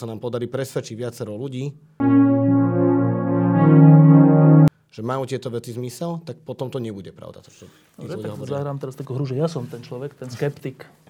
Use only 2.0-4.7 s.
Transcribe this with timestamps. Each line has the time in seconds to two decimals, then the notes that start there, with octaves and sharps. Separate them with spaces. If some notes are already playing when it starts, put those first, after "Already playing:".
Already playing: A#2 C#4
2.20 A#2
2.47 F3
2.73 F3
2.99 A#2
3.27 F3
3.53 D#3 C#4
3.79 D#3
4.06 D#3
4.33 D#3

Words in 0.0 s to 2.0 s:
sa nám podarí presvedčiť viacero ľudí,